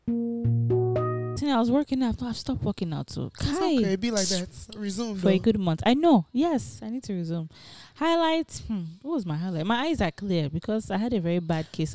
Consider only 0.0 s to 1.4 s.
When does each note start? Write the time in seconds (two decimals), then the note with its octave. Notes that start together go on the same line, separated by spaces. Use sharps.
0.08 A#3
0.45 A#2
0.70 F#4
0.96 D#5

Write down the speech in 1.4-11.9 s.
saying I was working out? I've stopped working out too. It's okay. Be like that. Resume for a good month. I know. Yes, I need to resume. Highlights. Hmm, what was my highlight? My eyes are clear because I had a very bad case